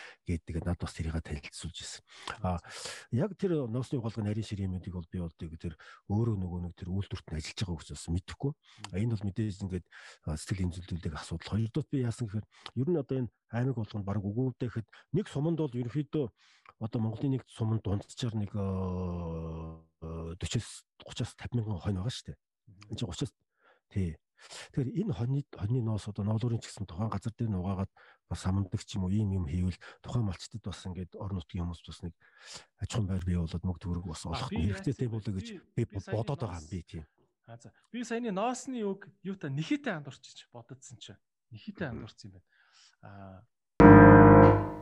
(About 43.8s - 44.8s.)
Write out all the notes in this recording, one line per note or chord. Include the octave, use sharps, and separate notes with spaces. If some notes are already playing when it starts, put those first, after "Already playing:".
Already playing: G#1 G2 F3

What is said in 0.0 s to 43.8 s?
гэдэг над бас тэрийг танилцуулж ирсэн. А яг тэр ноосны угаалгын нарийн ширэмүүдийг бол би бол тэр өөрөө нөгөө нэг тэр үйлдвэрт нь ажиллаж байгаа учраас мэдэхгүй. Энэ бол мэдээж ингээд сэтгэл имзүүлдэг асуудал. Хоёрдоос би яасан гэхээр ер нь одоо энэ аймаг болгонд баг өгөөдөхэд нэг суманд бол ерөнхийдөө одоо Монголын нэг суманд дунджаар нэг 40-с 30-аас 50 мянган хонь байгаа шүү дээ. Энд чинь 30-аас тий. Тэгэхээр энэ хоньны хоньны ноос одоо ноолуурын ч гэсэн тухайн газар дээр нугаагаад бас самандаг ч юм уу ийм юм хийвэл тухайн малчтад бас ингээд орон нутгийн хүмүүс бас нэг аж ахуйн байр бий болоод мөнгө төгрөг бас олох хэрэгтэй тийм болоо гэж би бодоод байгаа юм би тийм. А за. Би саяны ноосны үг юу та нэхэтэ андуурч бододсон чинь. Нэхэтэ андуурсан юм байна. А